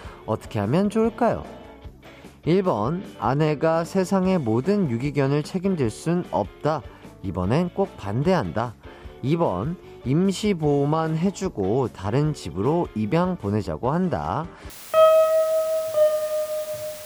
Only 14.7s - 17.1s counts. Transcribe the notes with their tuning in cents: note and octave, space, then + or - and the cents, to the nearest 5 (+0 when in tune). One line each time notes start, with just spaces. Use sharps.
D#5 +40
D#5 -35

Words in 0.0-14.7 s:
어떻게 하면 좋을까요? 1번, 아내가 세상의 모든 유기견을 책임질 순 없다. 이번엔 꼭 반대한다. 2번, 임시보호만 해주고 다른 집으로 입양 보내자고 한다.